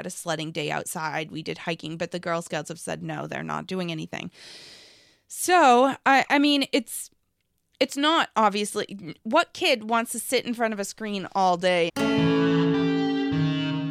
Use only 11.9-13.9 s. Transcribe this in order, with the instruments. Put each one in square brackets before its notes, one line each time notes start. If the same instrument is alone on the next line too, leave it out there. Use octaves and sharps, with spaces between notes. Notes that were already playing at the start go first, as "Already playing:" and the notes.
[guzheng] A3 C#4
[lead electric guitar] E3
G4
D#3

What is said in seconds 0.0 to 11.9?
a sledding day outside we did hiking but the girl scouts have said no they're not doing anything so i i mean it's it's not obviously what kid wants to sit in front of a screen all day